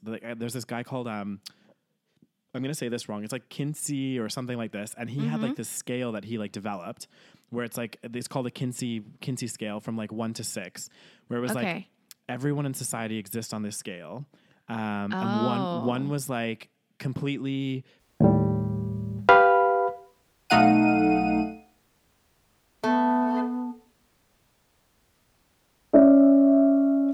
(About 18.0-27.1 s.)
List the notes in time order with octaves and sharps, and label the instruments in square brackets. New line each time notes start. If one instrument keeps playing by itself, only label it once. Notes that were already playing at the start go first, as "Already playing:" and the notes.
[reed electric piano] D#2 A2 G3
G4 B4 F5 B5 F6
[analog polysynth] B1 A3 D#4 F5 F#5 D#7
[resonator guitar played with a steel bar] A3 [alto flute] B3
[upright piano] C#4 D5 E5